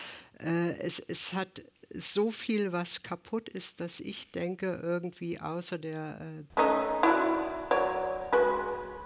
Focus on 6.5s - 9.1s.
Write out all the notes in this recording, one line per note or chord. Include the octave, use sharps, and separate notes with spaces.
A3 C#4 D#4
E4 F#4 D5
F#3 C#5 D5
G#3 F#4 B4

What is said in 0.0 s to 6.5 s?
es, es hat so viel, was kaputt ist, dass ich denke, irgendwie außer der äh,